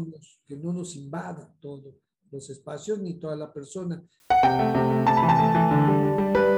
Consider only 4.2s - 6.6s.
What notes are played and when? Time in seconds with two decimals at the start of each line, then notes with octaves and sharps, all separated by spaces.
4.30 F#5
4.43 C3 G5
4.59 A3
4.75 C3
4.90 A3
5.07 C3 A5
5.17 B5
5.23 E3
5.29 A5
5.39 A3
5.55 E3
5.71 D3
5.87 G3
6.03 G3
6.18 G3
6.35 G3 B4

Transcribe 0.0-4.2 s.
que no nos invada todos los espacios ni toda la persona.